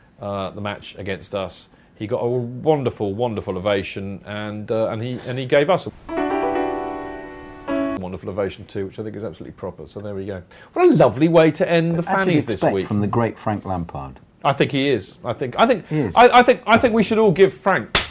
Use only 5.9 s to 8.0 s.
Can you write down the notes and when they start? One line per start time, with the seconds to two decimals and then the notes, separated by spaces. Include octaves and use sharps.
6.09 E4
6.17 D4 F#4
6.30 E4 G4
6.42 G4 B4
6.55 D4 F#4
7.68 C#4 E4